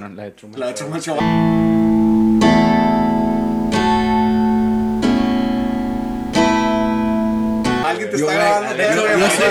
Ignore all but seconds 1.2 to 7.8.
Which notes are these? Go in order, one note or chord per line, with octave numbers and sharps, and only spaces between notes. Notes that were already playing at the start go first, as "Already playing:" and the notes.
Already playing: A2 E3 A3
E2 B2 A3 E4 A4
A2 A3 F#4 A4
B2 A3 C#4 E4
B2 A3 E4 B4
B2 A3 F#4 A4